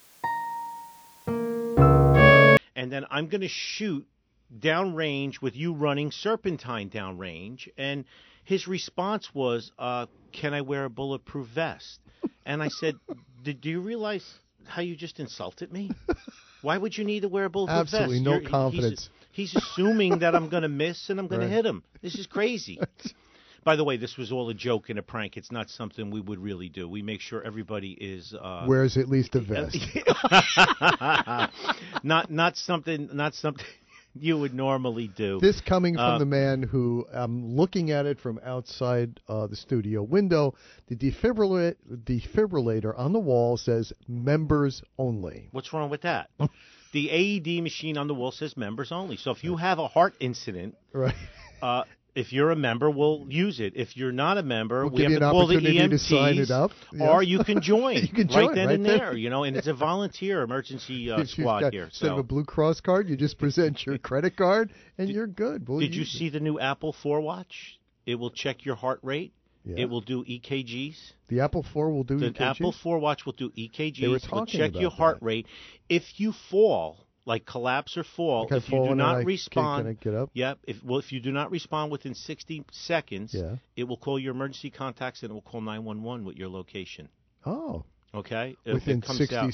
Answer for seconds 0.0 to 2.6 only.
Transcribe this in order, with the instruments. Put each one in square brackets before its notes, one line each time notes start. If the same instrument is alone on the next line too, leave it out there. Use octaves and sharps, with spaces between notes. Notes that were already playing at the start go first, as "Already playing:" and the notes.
[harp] A#5
A#3
C#2 E6
[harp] A3 D5 [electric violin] C#5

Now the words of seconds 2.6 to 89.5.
and then I'm going to shoot downrange with you running serpentine downrange. And his response was uh, can i wear a bulletproof vest? And i said "Did- do you realize how you just insulted me? Why would you need to wear a bulletproof Absolutely vest? Absolutely no You're- confidence. he's, he's assuming that i'm going to miss and i'm going Right. to hit him. This is crazy by the way this was all a joke and a prank it's not something we would really do we make sure everybody is uh, Wears at least a vest. not not something not something you would normally do This coming from Uh, the man who I'm looking at it from outside uh, the studio window. The defibrillator, defibrillator on the wall says "members only." What's wrong with that? the AED machine on the wall says members only. So if you have a heart incident, Right. uh, if you're a member, we'll use it. If you're not a member, We'll we have to call the opportunity to sign it up. or you can join. You can right then right and there. there. You know, and it's a volunteer emergency uh, squad got- here. Instead of a Blue Cross card, you just present your credit card and you're good. We'll did you use it. see the new Apple 4 watch? It will check your heart rate Yeah. It will do EKGs. The Apple 4 will do The EKGs? Apple 4 watch will do EKGs. They were talking will check about your heart that. rate. If you fall, like collapse or fall, Like if fall you do not I- respond, can I get up? Yep. If well, if you do not respond within 60 seconds, Yeah. it will call your emergency contacts and it will call 911 with your location. Oh, Okay. Within it comes 60 out.